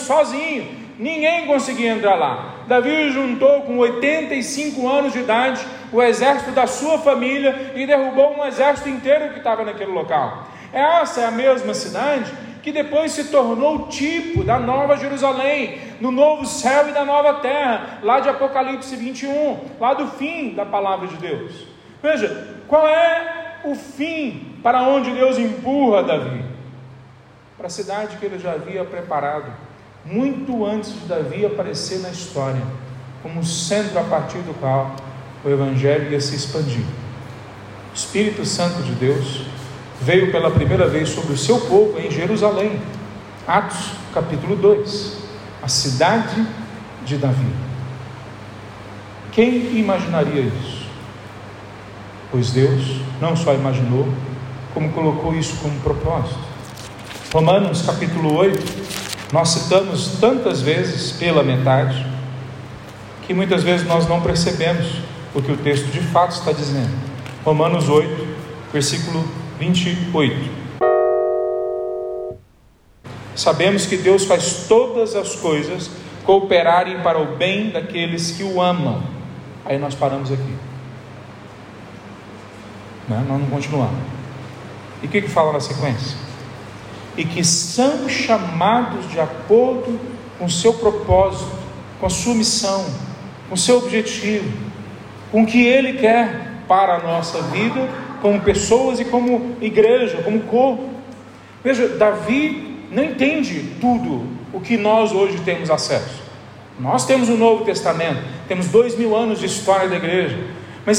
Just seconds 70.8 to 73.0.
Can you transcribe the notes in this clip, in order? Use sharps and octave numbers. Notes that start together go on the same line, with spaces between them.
F#4 G#4 A#4 D#5 F5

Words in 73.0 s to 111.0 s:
Sabemos que Deus faz todas as coisas cooperarem para o bem daqueles que o amam. Aí nós paramos aqui. Né? Nós não continuamos. E o que, que fala na sequência? E que são chamados de acordo com o seu propósito, com a sua missão, com o seu objetivo, com o que Ele quer para a nossa vida, como pessoas e como igreja, como corpo. Veja, Davi não entende tudo o que nós hoje temos acesso. Nós temos o Novo Testamento, temos dois mil anos de história da igreja, mas